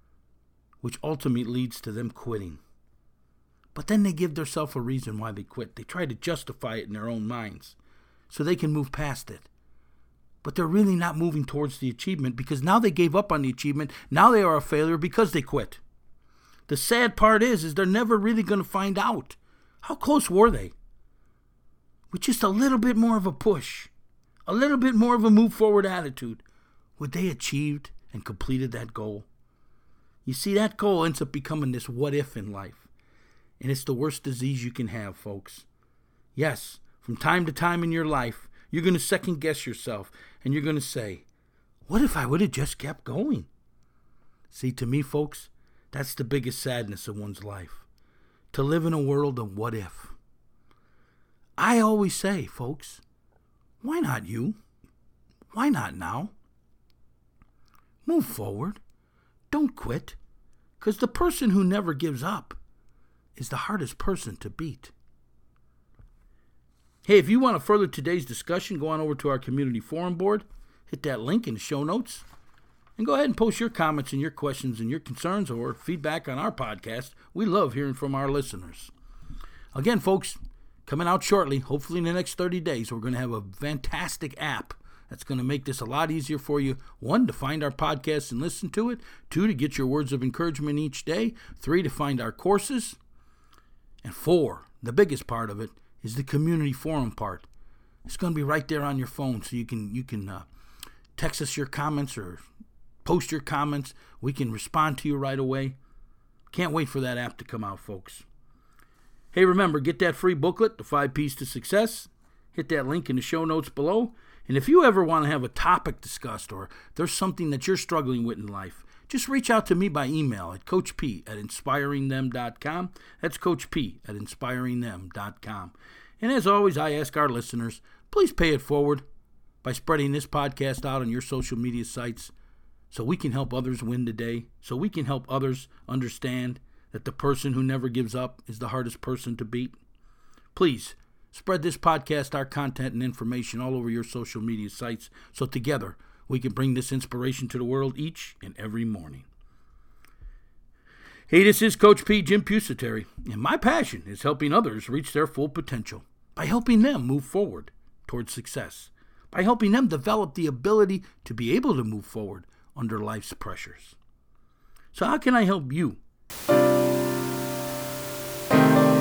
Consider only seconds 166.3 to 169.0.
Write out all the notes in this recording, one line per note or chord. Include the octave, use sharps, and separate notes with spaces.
C3 G3 D4 F4 D5
C3 D#3 A3 C4 D#5
D5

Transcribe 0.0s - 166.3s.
which ultimately leads to them quitting. But then they give themselves a reason why they quit. They try to justify it in their own minds so they can move past it. but they're really not moving towards the achievement because now they gave up on the achievement. Now they are a failure because they quit. The sad part is, is they're never really going to find out. How close were they? With just a little bit more of a push, a little bit more of a move forward attitude, would they achieved and completed that goal? You see, that goal ends up becoming this what if in life. And it's the worst disease you can have, folks. Yes, from time to time in your life, you're going to second guess yourself and you're going to say, What if I would have just kept going? See, to me, folks, that's the biggest sadness of one's life. To live in a world of what if. I always say, folks, why not you? Why not now? Move forward. Don't quit. Because the person who never gives up is the hardest person to beat. Hey, if you want to further today's discussion, go on over to our community forum board, hit that link in the show notes, and go ahead and post your comments and your questions and your concerns or feedback on our podcast. We love hearing from our listeners. Again, folks, coming out shortly, hopefully in the next 30 days, we're going to have a fantastic app that's going to make this a lot easier for you. One, to find our podcast and listen to it. Two, to get your words of encouragement each day. Three, to find our courses. And four, the biggest part of it, is the community forum part. It's going to be right there on your phone, so you can you can uh, text us your comments or post your comments. We can respond to you right away. Can't wait for that app to come out, folks. Hey, remember, get that free booklet, The Five P's to Success. Hit that link in the show notes below. And if you ever want to have a topic discussed or there's something that you're struggling with in life, just reach out to me by email at Coach P at inspiringthem.com. That's Coach P at inspiringthem.com. And as always, I ask our listeners, please pay it forward by spreading this podcast out on your social media sites so we can help others win today, so we can help others understand that the person who never gives up is the hardest person to beat. Please spread this podcast, our content, and information all over your social media sites so together we can bring this inspiration to the world each and every morning. Hey, this is Coach P. Jim Pusateri, and my passion is helping others reach their full potential by helping them move forward towards success, by helping them develop the ability to be able to move forward under life's pressures. So, how can I help you